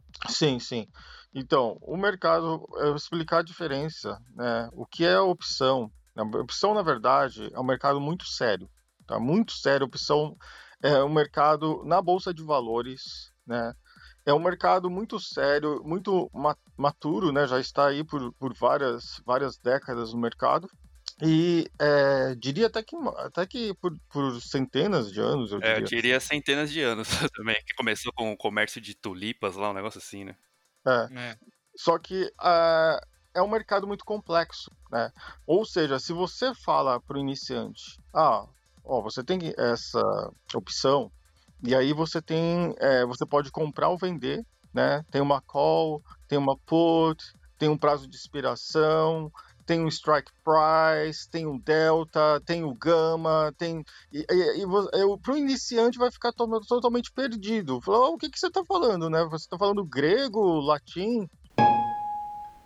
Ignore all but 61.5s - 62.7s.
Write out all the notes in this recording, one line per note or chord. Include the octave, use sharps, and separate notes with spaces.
G#5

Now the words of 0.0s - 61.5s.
Sim, sim. Então, o mercado, eu vou explicar a diferença, né, o que é opção. A opção, na verdade, é um mercado muito sério, tá? Muito sério. A opção é um mercado na Bolsa de Valores, né, é um mercado muito sério, muito maturo, né? Já está aí por, por várias, várias décadas no mercado. E é, diria até que, até que por, por, centenas de anos, eu diria. É, eu diria centenas de anos também, que começou com o comércio de tulipas lá, um negócio assim, né? É. é. Só que uh, é um mercado muito complexo, né? Ou seja, se você fala para o iniciante, ah, ó, você tem essa opção, e aí você tem, é, você pode comprar ou vender, né? Tem uma call, tem uma put, tem um prazo de expiração, tem um strike price, tem um delta, tem o gama, tem e, e, e para o iniciante vai ficar to totalmente perdido. Falou, oh, o que, que você está falando, né? Você está falando grego, latim?